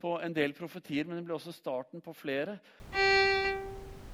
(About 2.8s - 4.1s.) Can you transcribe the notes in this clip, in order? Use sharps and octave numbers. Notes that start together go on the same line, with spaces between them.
G4